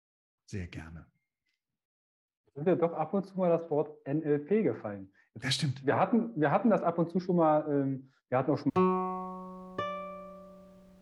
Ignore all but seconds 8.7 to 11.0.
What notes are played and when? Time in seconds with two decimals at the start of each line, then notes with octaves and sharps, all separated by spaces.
8.76 F#3
9.78 D5